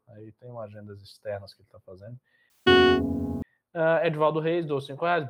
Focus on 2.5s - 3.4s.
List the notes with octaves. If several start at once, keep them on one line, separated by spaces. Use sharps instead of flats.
F#1 E2 C#3 F#4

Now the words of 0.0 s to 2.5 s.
Aí tem uma agendas externas que ele está fazendo.